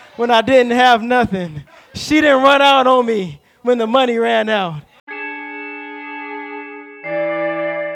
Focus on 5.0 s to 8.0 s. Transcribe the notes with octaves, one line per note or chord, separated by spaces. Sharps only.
D4 G#4 G#6 C#7 E7
E3 D5 C7